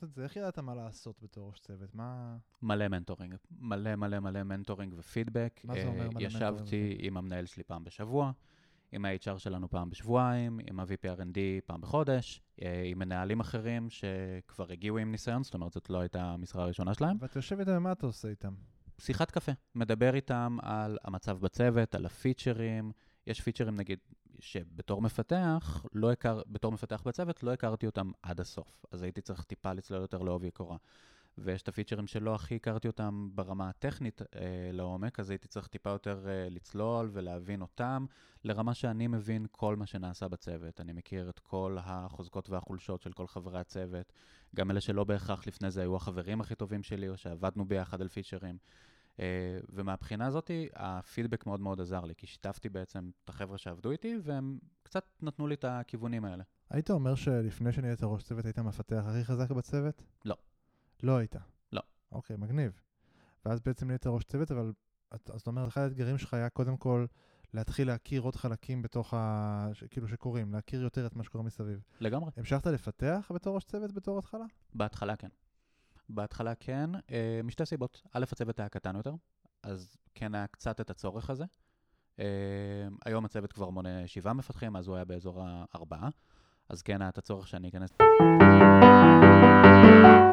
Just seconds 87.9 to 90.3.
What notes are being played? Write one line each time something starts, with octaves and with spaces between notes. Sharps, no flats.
A4
E3
G2
G2
B3
E3
G2
B3
G2
A3
F#4